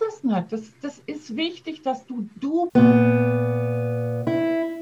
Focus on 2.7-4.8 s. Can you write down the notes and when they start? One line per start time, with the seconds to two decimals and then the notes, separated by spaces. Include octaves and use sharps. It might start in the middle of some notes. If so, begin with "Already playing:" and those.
2.75 A#2 B3
4.27 E4